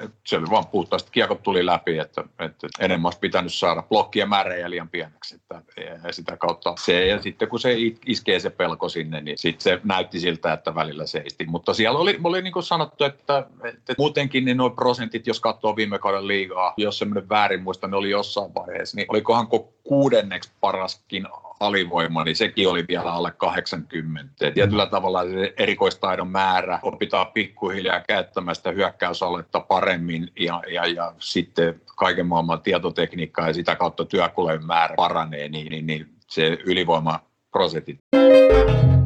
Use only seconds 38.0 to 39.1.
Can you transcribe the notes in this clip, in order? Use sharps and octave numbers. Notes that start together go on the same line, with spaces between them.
C4 C#4 E4 C5
C5 D#5
G#1 C3 C4 A4
B2 D#3
F2 C3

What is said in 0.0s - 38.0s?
Se oli vaan puhtaasti, kiekot tuli läpi, että, että enemmän olisi pitänyt saada blokkien määrä ja liian pieneksi. Että, ja sitä kautta se, ja sitten kun se iskee se pelko sinne, niin sitten se näytti siltä, että välillä seisti. Mutta siellä oli, oli niin kuin sanottu, että, että muutenkin niin nuo prosentit, jos katsoo viime kauden liigaa, jos semmoinen väärin muista, ne oli jossain vaiheessa, niin olikohan kuudenneksi paraskin alivoima, niin sekin oli vielä alle 80. Tietyllä tavalla se erikoistaidon määrä opitaan pikkuhiljaa käyttämään sitä hyökkäysaletta paremmin ja, ja, ja sitten kaiken maailman tietotekniikkaa ja sitä kautta työkuleen määrä paranee, niin, niin, niin se ylivoima prosentit,